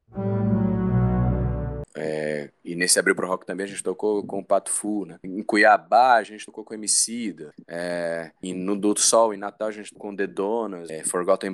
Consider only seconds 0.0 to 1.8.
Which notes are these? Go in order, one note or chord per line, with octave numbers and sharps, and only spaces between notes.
B1 A2 G3
F#3
B1 B2
D3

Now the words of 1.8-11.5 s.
É, e nesse Abril Pro Rock também a gente tocou com o Pato Fu, né? Em Cuiabá a gente tocou com Emicida. É, e no Do Sol, em Natal, a gente tocou com The Donas, é, Forgotten